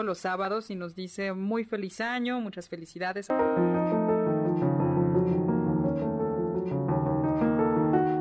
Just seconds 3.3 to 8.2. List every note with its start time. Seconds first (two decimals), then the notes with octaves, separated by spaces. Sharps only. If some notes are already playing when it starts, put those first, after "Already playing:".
Already playing: C4 D#4
3.39 A#4
3.56 F3
3.74 D#4
3.92 A3
4.08 A4
4.26 D#3
4.45 F3
4.62 C#3
4.80 F2
4.97 F2
5.15 F#3
5.31 D#3
5.48 A#3
5.66 D#2
5.84 C#4
6.02 A3
6.19 A4
6.37 F3
6.54 F#3
6.71 C#3
6.88 D#2
7.06 D#2
7.23 D#4
7.41 A#3
7.59 A4
7.76 D#3
7.93 F#4